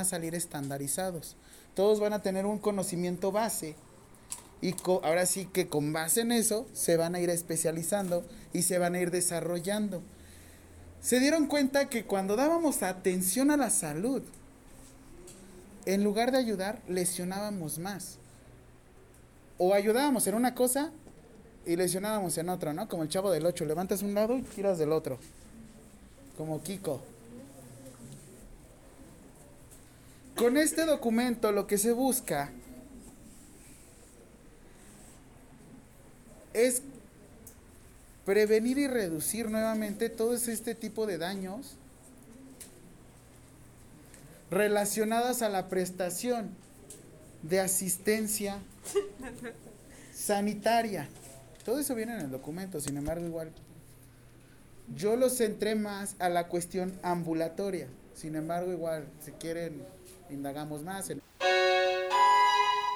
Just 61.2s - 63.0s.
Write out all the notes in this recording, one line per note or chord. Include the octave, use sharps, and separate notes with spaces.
F#4 C#5
G#4 B5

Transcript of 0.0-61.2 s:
a salir estandarizados. Todos van a tener un conocimiento base. Y co- ahora sí que con base en eso se van a ir especializando y se van a ir desarrollando. Se dieron cuenta que cuando dábamos atención a la salud, en lugar de ayudar, lesionábamos más. O ayudábamos en una cosa y lesionábamos en otra, ¿no? Como el chavo del 8, levantas un lado y tiras del otro. Como Kiko. Con este documento lo que se busca es prevenir y reducir nuevamente todo este tipo de daños relacionadas a la prestación de asistencia sanitaria. Todo eso viene en el documento, sin embargo, igual. Yo lo centré más a la cuestión ambulatoria. Sin embargo, igual, si quieren, indagamos más en